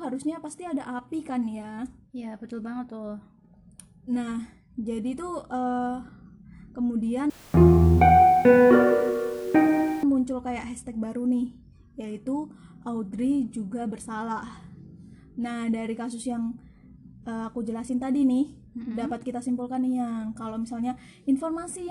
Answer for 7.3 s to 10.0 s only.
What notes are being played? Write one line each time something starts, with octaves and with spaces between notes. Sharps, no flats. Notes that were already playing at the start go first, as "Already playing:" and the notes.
E2 F4
F#5 G5
B3
F#4 A#4 D5
D#4 D#5 G5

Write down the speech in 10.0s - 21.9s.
muncul kayak hashtag baru nih yaitu Audrey juga bersalah nah dari kasus yang uh, aku jelasin tadi nih mm-hmm. dapat kita simpulkan nih yang kalau misalnya informasi